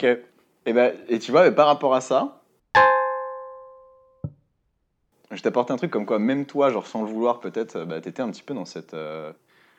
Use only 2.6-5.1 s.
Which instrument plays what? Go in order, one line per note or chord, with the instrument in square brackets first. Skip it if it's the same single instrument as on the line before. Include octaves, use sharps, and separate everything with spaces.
[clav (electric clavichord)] C5 G#5 A5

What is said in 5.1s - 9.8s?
je t'apporte un truc comme quoi, même toi, genre sans le vouloir, peut-être, euh, bah, tu étais un petit peu dans cette, euh,